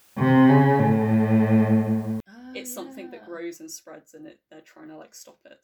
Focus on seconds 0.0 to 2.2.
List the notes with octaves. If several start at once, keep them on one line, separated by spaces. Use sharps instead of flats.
C3
C#3
A2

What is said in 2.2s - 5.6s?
Ah, it's something that grows and spreads, and it they're trying to like stop it.